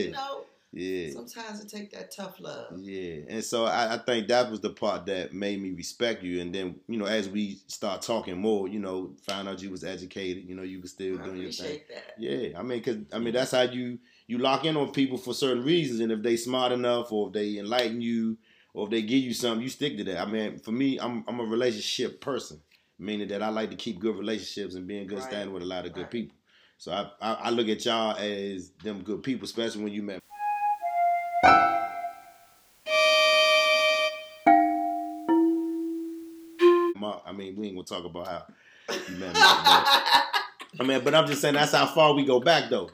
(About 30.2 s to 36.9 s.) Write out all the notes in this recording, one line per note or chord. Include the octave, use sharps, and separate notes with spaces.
G#5
F5
F#5 G5 E6
D#5 D6
D#4 F5 G5
E4
F4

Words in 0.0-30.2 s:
you know, yeah, sometimes it take that tough love. yeah. And so I, I think that was the part that made me respect you. And then you know, as we start talking more, you know, found out you was educated. You know, you was still I doing your thing. appreciate that. Yeah, I mean, cause I mean that's how you you lock in on people for certain reasons, and if they smart enough, or if they enlighten you, or if they give you something, you stick to that. I mean, for me, I'm I'm a relationship person, meaning that I like to keep good relationships and be in good Right. standing with a lot of good Right. people. So I, I I look at y'all as them good people, especially when you met